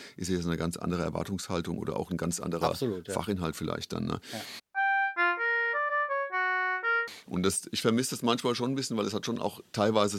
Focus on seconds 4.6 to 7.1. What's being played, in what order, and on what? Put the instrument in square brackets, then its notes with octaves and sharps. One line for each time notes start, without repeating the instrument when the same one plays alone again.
[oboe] G5
F4
A#4
D5
D5
C#5
F#4
A#4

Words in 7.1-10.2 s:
Und das, ich vermisse das manchmal schon ein bisschen, weil es hat schon auch teilweise